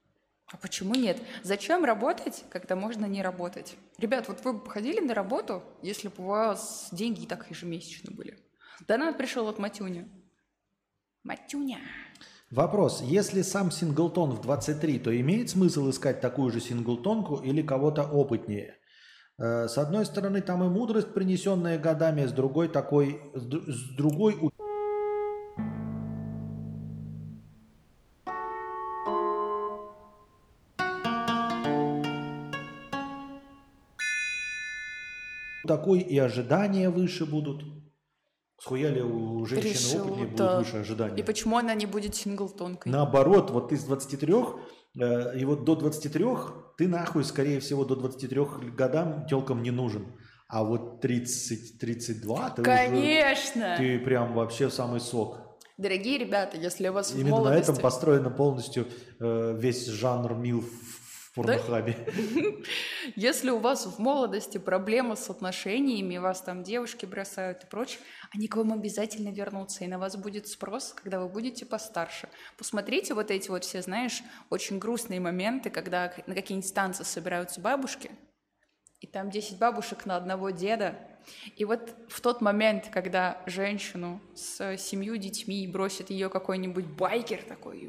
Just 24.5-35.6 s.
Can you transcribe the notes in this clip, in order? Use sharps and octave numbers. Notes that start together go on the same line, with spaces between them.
G#4
G#1 A3
F#4 A4
G#3 F4 B5
F#4
A#3
A#3
F4
D3
A#4
C#5
C#4
F#6 A6 C7 D#7